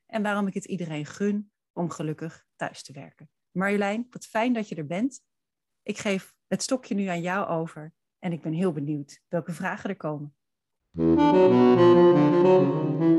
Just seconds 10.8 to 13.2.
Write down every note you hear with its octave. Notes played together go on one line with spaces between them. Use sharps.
E2
D4
F#3
B2
F3
F3
D3
F3
F#3
C#3
D#3
E3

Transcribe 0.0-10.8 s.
en waarom ik het iedereen gun om gelukkig thuis te werken. Marjolein, wat fijn dat je er bent. Ik geef het stokje nu aan jou over en ik ben heel benieuwd welke vragen er komen.